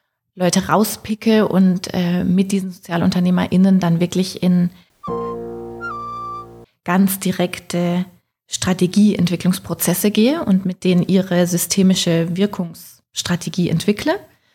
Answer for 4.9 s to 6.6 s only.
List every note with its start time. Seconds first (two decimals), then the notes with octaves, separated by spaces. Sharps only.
5.03 D6
5.07 A#1 A#2 A#3 F4 A#4 C6
5.81 F6
5.91 D6